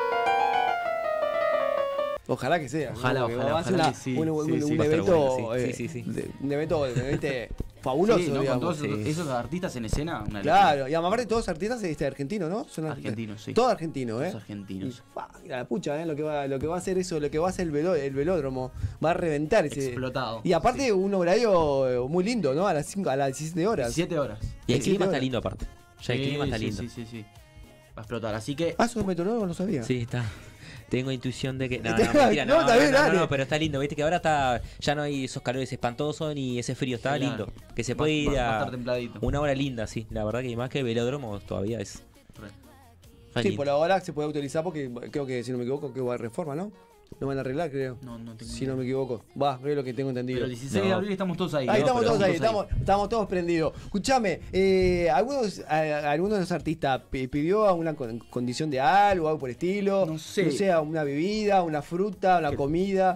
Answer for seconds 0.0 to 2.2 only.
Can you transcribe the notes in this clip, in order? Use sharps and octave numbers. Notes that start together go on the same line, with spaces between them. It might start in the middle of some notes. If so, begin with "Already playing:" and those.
Already playing: A#4 B4 C#5
F5
G5
G#5
F#5
F5
E5
D#5
D5
E5
D#5
D5
C#5
C#5
D5